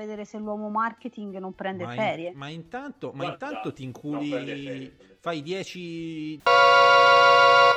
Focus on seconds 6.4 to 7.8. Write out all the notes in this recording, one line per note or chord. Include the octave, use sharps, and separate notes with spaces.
B4 C#5 F5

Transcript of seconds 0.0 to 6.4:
vedere se l'uomo marketing non prende Ma, ferie. in- ma intanto, ma Guarda, intanto ti ferie, inculi, fai 10,